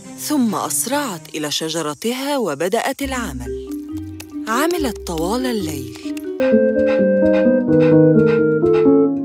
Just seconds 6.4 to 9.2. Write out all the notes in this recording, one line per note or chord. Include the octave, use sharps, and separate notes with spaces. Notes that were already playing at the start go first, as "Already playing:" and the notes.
Already playing: C4 C5
A3
D4 C5
G3
D#4
B3
D#3 B4
D#3
A3 A#4
D#3
F4 A4
C#4